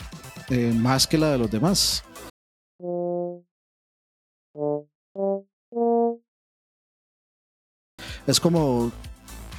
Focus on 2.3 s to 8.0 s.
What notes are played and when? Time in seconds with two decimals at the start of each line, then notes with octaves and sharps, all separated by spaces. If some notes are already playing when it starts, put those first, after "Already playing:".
2.82 F3
4.58 D3
5.16 G3
5.75 A#3